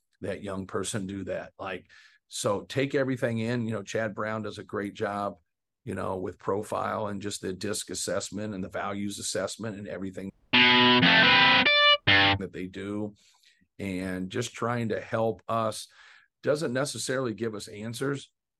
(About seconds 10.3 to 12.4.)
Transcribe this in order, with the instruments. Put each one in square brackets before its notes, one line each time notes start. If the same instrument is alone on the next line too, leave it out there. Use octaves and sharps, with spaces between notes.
[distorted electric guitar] B2
F2 A3
C4 B4
D5
G2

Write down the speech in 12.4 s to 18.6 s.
that they do. And just trying to help us doesn't necessarily give us answers,